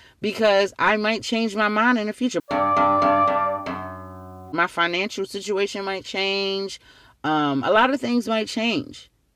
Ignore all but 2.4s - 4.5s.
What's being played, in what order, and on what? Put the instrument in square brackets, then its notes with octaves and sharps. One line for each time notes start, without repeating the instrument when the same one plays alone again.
[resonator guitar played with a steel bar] G2 [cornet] D5
[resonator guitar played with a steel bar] G2
G2
G2
F#2